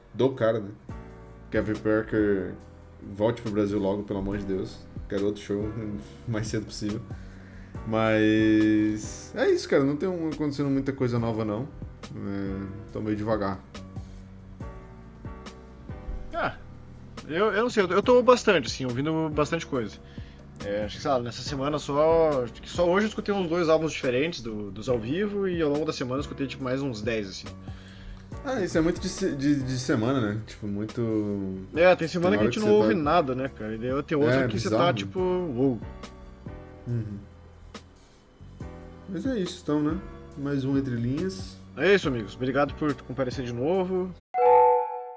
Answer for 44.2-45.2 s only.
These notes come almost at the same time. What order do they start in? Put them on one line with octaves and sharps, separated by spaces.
F#5 B4 G#5 A5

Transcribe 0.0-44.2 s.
Do cara, né? Kevin Parker volte pro Brasil logo, pelo amor de Deus. Quero outro show o mais cedo possível. Mas. É isso, cara. Não tem acontecendo muita coisa nova, não. É, tô meio devagar. Eu, eu não sei. Eu tô bastante, assim, ouvindo bastante coisa. É, acho que, sei lá, nessa semana só. Só hoje eu escutei uns dois álbuns diferentes do, dos ao vivo e ao longo da semana eu escutei tipo mais uns 10, assim. Ah, isso é muito de, de, de semana, né? Tipo, muito. É, tem semana tem que a gente não ouve tá... nada, né, cara? E daí tem outra é, que bizarro. você tá tipo. Uou. Uhum. Mas é isso, então, né? Mais um Entre Linhas. É isso, amigos. Obrigado por comparecer de novo.